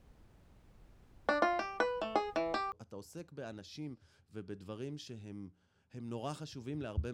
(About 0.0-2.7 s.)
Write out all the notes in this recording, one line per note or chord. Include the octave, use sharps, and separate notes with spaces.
D4
F4
G4
B4
A3
G#4
E3
G4